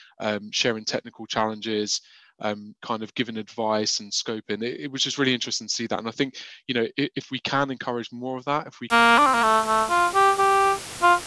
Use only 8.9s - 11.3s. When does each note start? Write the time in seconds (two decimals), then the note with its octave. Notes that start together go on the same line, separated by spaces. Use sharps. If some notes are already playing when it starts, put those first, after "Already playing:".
Already playing: A#3
9.18 D4
9.26 C4
9.34 A#3
9.43 A3
9.66 A3
9.90 F4
10.15 G4
10.39 G4
11.02 F4